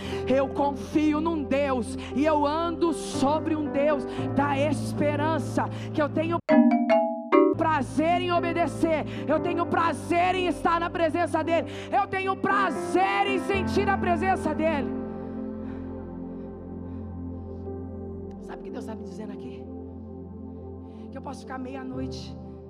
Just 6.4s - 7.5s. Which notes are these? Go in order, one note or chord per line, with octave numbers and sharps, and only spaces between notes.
A#3 B3 D4 D#5
F5
E5 G#5
D4 E4 F#4 G4 D5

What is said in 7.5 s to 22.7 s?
prazer em obedecer, eu tenho prazer em estar na presença dEle, eu tenho prazer em sentir a presença dEle. Sabe o que Deus está me dizendo aqui? Que eu posso ficar meia-noite,